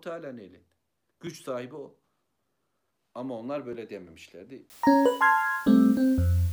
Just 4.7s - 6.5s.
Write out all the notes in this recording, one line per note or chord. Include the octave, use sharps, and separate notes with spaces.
C#4 A#5
B4
A5 C6 F6 G#6
G3 A3 C4
C4
F2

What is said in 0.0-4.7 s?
Teala'nın elinde. Güç sahibi o. Ama onlar böyle dememişlerdi